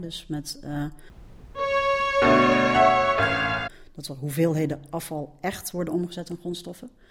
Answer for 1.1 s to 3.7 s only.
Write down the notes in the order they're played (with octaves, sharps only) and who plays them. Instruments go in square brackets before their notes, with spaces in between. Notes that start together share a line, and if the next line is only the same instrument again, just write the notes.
[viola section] C#5
[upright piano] B2 D3 A3
E5 F#5
[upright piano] A1 G#6 [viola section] F5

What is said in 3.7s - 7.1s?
dat er hoeveelheden afval echt worden omgezet in grondstoffen.